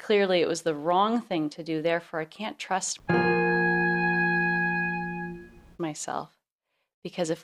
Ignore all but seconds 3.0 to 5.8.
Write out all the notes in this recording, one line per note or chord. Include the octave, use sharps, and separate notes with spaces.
F3 A#3 G#5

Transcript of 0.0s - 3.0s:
clearly it was the wrong thing to do. Therefore, I can't trust